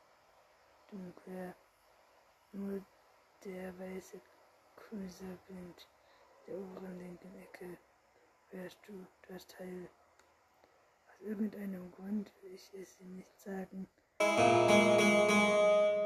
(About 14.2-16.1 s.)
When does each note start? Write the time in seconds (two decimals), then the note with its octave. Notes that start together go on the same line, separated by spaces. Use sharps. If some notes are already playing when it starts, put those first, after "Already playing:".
Already playing: G#3 E4
14.38 A#2
14.69 G#3
14.99 G#3
15.29 G#3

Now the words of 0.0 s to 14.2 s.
dunkler. Nur der weiße Cursor blinkt der oberen linken Ecke. Wärst du das Teil? Aus irgendeinem Grund will ich es ihm nicht sagen,